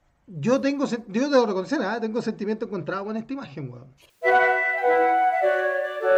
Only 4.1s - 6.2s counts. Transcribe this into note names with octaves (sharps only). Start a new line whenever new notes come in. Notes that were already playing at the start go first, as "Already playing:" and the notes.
F#4 B4 E5
F#5
E5
G5
E4 B4 F#5
E5
F#4 C#5 D5
C#5
D5
F#4 A4 C#5 D5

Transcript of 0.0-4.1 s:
yo tengo, yo debo reconocer, ¿ah? tengo sentimiento encontrado con esta imagen, weón.